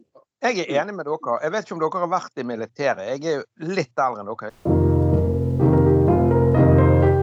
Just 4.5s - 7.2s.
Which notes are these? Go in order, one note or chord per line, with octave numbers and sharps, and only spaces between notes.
F2 C3 D#3 A#3 F4
F1 A#4
F2 C3 D#3 A#3 G4
A#4
G4
F1 F4
A#4
F2 C3 D#3 A#3 D#5
C5
G4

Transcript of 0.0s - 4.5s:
Jeg er enig med dere. Jeg vet ikke om dere har vært i militæret. Jeg er jo litt eldre enn dere.